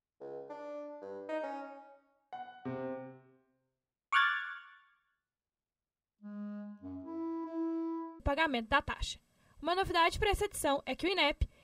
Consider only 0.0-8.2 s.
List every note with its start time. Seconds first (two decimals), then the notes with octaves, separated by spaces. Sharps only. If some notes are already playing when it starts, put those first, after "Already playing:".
0.20 C#2
0.50 D4
1.02 G2
1.29 D#4
1.44 C#4
2.33 F#5
2.65 C3
4.12 C#6 D6 F6 F#6 G#6 A6
6.21 G#3
6.81 F#2
7.04 E4
7.46 E4